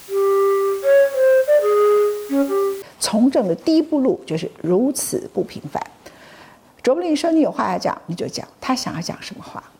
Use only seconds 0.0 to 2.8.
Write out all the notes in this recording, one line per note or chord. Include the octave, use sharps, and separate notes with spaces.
G4
C#5
C5
D5
G#4
C#4
G4